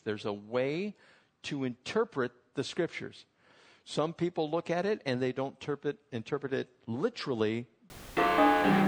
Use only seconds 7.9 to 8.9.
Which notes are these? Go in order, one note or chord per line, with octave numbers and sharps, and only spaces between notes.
E4 A4 C5 F5 D6
D4 D#5 D#6
E3 G3 C#4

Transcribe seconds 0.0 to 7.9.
There's a way to interpret the scriptures. Some people look at it and they don't interpret, interpret it literally